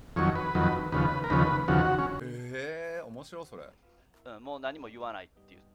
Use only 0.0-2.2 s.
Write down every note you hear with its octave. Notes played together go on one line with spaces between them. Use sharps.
F2 D#3 F#3 C#5
B4
F2 D#3 F#3
D#2 C#3 F3 B4
A#4
D#2 C#3 F3 B4
D#2 C#3 F3 F#4
C#4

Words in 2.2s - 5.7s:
へえ面白いそれ。うんもう何も言わないっていう、